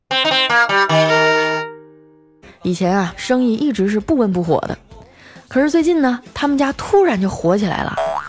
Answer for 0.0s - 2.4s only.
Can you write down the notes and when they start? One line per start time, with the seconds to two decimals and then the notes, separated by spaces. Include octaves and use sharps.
0.11 C4
0.25 D#4
0.31 C4
0.50 A#3
0.69 G3
0.89 D#3
1.09 A#4